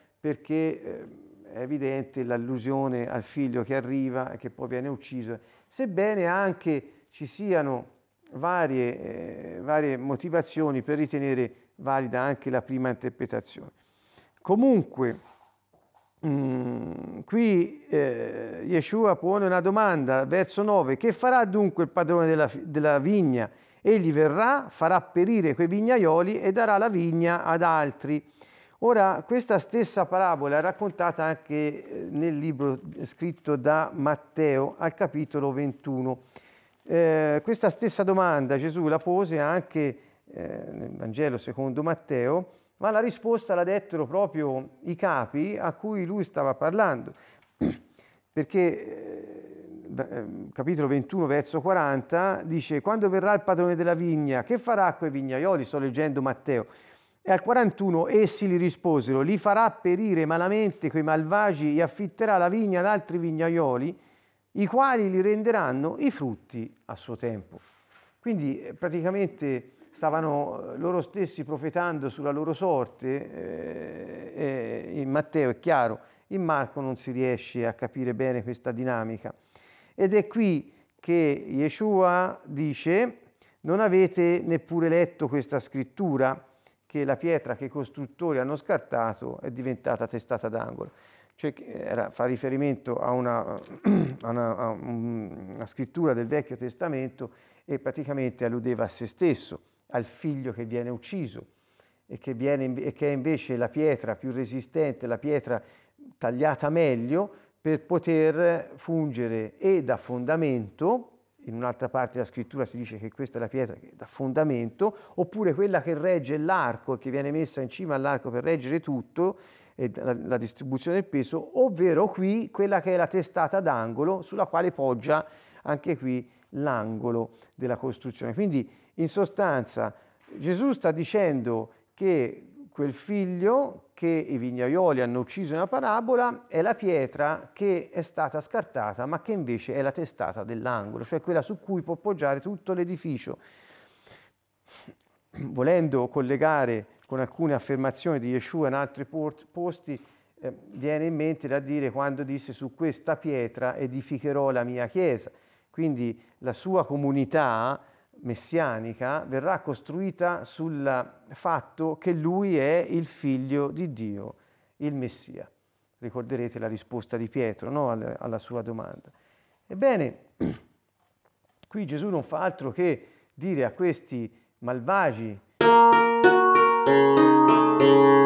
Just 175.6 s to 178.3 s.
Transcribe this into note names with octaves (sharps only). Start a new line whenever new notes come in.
A#3
A#4
F#4
A#4
C#3
D#4
A3
C#3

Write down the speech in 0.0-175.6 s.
perché eh, è evidente l'allusione al figlio che arriva e che poi viene ucciso, sebbene anche ci siano varie, eh, varie motivazioni per ritenere valida anche la prima interpretazione. Comunque, mh, mm, qui eh, Yeshua pone una domanda, verso 9, che farà dunque il padrone della, della vigna? Egli verrà, farà perire quei vignaioli e darà la vigna ad altri. Ora, questa stessa parabola è raccontata anche eh, nel libro scritto da Matteo al capitolo 21. Eh, questa stessa domanda Gesù la pose anche eh, nel Vangelo secondo Matteo, ma la risposta la dettero proprio i capi a cui lui stava parlando, perché eh, capitolo 21 verso 40 dice quando verrà il padrone della vigna che farà a quei vignaioli? Sto leggendo Matteo. E al 41 essi gli risposero li farà perire malamente quei malvagi e affitterà la vigna ad altri vignaioli i quali li renderanno i frutti a suo tempo. Quindi eh, praticamente stavano eh, loro stessi profetando sulla loro sorte, eh, in Matteo è chiaro, in Marco non si riesce a capire bene questa dinamica. Ed è qui che Yeshua dice, non avete neppure letto questa scrittura, che la pietra che i costruttori hanno scartato è diventata testata d'angolo. Cioè era, fa riferimento a una, a, una, a una scrittura del Vecchio Testamento e praticamente alludeva a se stesso, al figlio che viene ucciso e che, viene, e che è invece la pietra più resistente, la pietra tagliata meglio, per poter fungere e da fondamento, in un'altra parte della scrittura si dice che questa è la pietra che da fondamento, oppure quella che regge l'arco e che viene messa in cima all'arco per reggere tutto, la, la distribuzione del peso, ovvero qui quella che è la testata d'angolo sulla quale poggia anche qui l'angolo della costruzione. Quindi in sostanza Gesù sta dicendo che quel figlio che i vignaioli hanno ucciso nella parabola è la pietra che è stata scartata, ma che invece è la testata dell'angolo, cioè quella su cui può poggiare tutto l'edificio. Volendo collegare con alcune affermazioni di Yeshua in altri posti, eh, viene in mente da dire quando disse su questa pietra edificherò la mia chiesa. Quindi la sua comunità messianica verrà costruita sul fatto che lui è il figlio di Dio, il Messia. Ricorderete la risposta di Pietro no? alla sua domanda. Ebbene, qui Gesù non fa altro che dire a questi malvagi